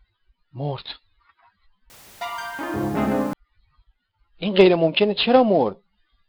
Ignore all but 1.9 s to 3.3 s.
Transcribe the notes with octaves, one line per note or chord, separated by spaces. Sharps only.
F5 A#5 B5 D6
G6
C#4 D#4 F4
C#2 G#2
D3 G#3 A3 C4 G#4
G#3 C4 D4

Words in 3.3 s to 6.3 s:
این غیر ممکنه چرا مرد؟